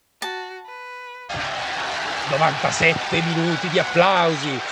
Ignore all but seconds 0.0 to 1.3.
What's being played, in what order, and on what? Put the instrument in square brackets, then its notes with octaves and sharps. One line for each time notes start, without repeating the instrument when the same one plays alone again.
[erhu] F#4 [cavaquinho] A5
[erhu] B4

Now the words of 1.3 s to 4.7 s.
97 minuti di applausi.